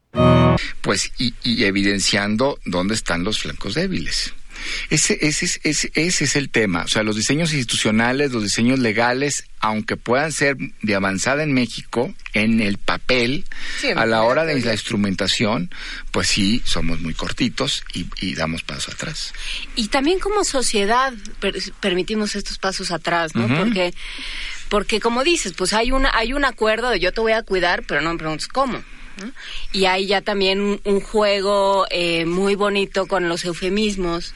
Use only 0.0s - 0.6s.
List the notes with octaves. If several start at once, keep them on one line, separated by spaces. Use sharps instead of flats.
E2 B2 F#3 D#5